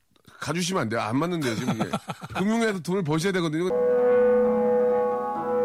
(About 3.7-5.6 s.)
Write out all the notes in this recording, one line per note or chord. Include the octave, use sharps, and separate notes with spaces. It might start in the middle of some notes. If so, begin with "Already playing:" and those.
Already playing: B2 F#3 G#3
B3
A3
B2 F#3 G#3
G#4
F#4
G#4
A2 E3 E4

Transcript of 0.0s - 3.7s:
가주시면 안 돼요. 안 맞는데요, 지금. 이게. 금융에서 돈을 버셔야 되거든요.